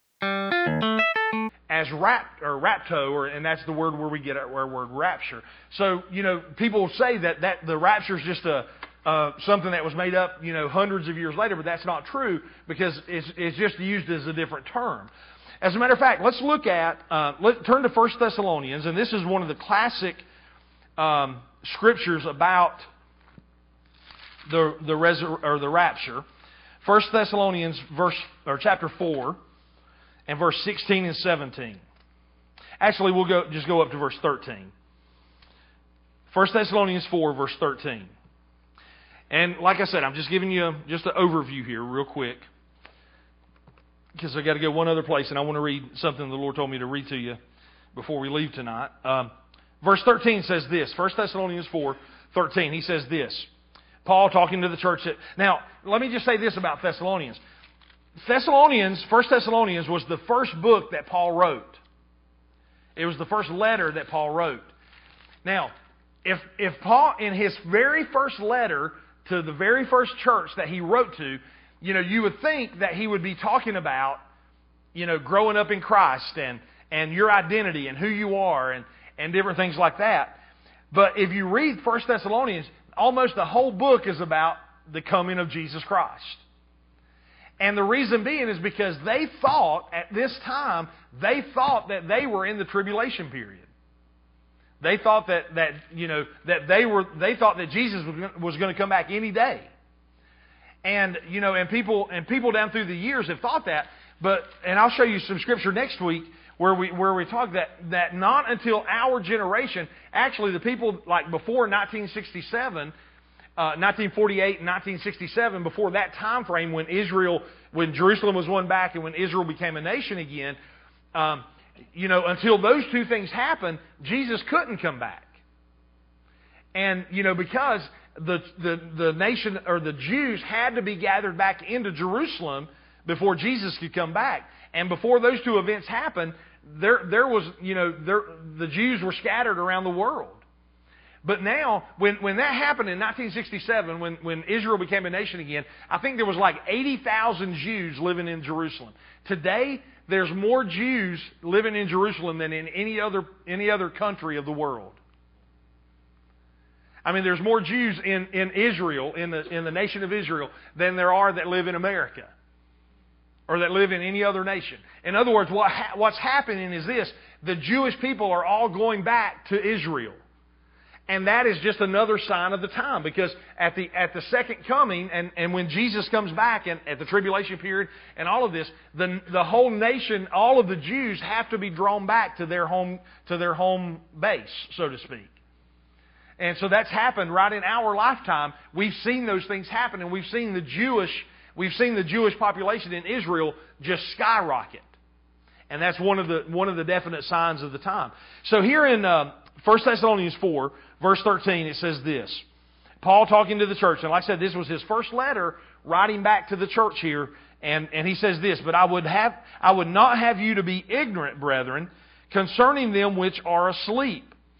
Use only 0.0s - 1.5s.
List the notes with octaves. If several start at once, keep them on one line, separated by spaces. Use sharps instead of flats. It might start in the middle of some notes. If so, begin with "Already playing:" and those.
G3
F4
D#2
A3
E5
A4
A3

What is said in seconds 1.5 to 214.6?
as rap or rapto, or, and that's the word where we get our word rapture. So you know, people say that that the rapture is just a uh, something that was made up, you know, hundreds of years later, but that's not true because it's, it's just used as a different term. As a matter of fact, let's look at, uh, let turn to First Thessalonians, and this is one of the classic um, scriptures about the the resur- or the rapture. 1 Thessalonians verse or chapter 4 and verse 16 and 17. Actually, we'll go just go up to verse 13. 1 Thessalonians 4 verse 13. And like I said, I'm just giving you just an overview here real quick because I got to go one other place and I want to read something the Lord told me to read to you before we leave tonight. Um, verse 13 says this, 1 Thessalonians 4, 13. He says this. Paul talking to the church. That, now, let me just say this about Thessalonians. Thessalonians, First Thessalonians was the first book that Paul wrote. It was the first letter that Paul wrote. Now, if, if Paul, in his very first letter to the very first church that he wrote to, you know, you would think that he would be talking about, you know, growing up in Christ and, and your identity and who you are and, and different things like that. But if you read First Thessalonians, almost the whole book is about the coming of Jesus Christ. And the reason being is because they thought at this time, they thought that they were in the tribulation period. They thought that, that you know, that they were, they thought that Jesus was going to come back any day. And, you know, and people, and people down through the years have thought that, but, and I'll show you some scripture next week where we, where we talk that, that not until our generation, actually the people like before 1967, uh, 1948 and 1967, before that time frame when Israel, when Jerusalem was won back and when Israel became a nation again, um, you know, until those two things happened, Jesus couldn't come back. And, you know, because the, the, the nation or the Jews had to be gathered back into Jerusalem before Jesus could come back. And before those two events happened, there, there was, you know, there, the Jews were scattered around the world. But now, when, when that happened in 1967, when, when Israel became a nation again, I think there was like 80,000 Jews living in Jerusalem. Today, there's more Jews living in Jerusalem than in any other, any other country of the world. I mean, there's more Jews in, in Israel, in the, in the nation of Israel, than there are that live in America or that live in any other nation. In other words, what ha- what's happening is this the Jewish people are all going back to Israel. And that is just another sign of the time because at the, at the second coming and, and when Jesus comes back and at the tribulation period and all of this, the, the whole nation, all of the Jews have to be drawn back to their home, to their home base, so to speak. And so that's happened right in our lifetime. We've seen those things happen and we've seen the Jewish, we've seen the Jewish population in Israel just skyrocket. And that's one of the, one of the definite signs of the time. So here in, uh, 1 Thessalonians 4, verse 13, it says this. Paul talking to the church, and like I said, this was his first letter writing back to the church here, and, and he says this, but I would have, I would not have you to be ignorant, brethren, concerning them which are asleep,